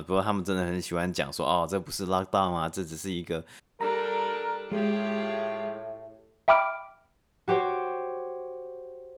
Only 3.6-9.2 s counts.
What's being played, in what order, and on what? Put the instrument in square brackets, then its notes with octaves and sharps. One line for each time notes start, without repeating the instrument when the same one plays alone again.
[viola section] G3 D4 A4 [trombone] A#4 [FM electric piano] A#5
[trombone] A2 [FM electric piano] G#3 [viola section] F4 G4 G#4
[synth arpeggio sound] E5 G5 B5 D6 F6 D7
[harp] F#4 G4 C5 C#5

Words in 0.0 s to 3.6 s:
不过他们真的很喜欢讲说，哦，这不是 lockdown 啊，这只是一个